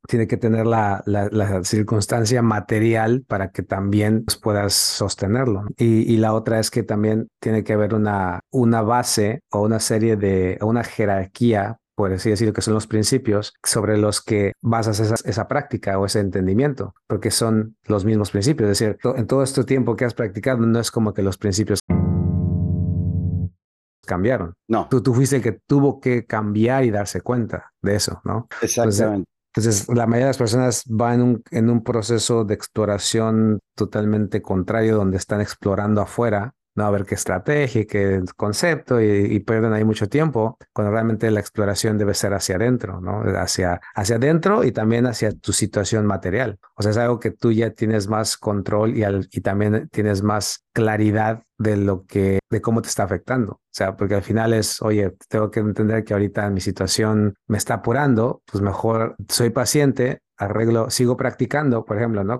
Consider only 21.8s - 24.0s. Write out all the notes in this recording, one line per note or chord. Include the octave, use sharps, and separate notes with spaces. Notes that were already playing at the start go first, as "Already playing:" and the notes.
G1 F2